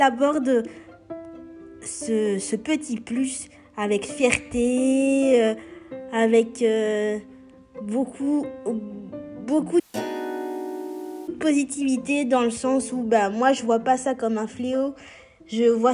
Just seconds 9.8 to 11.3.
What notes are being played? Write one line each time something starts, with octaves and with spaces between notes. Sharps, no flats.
B3 D4 D#4 F#4 G#4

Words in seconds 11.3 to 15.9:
de positivité dans le sens où bah, moi je vois pas ça comme un fléau, je vois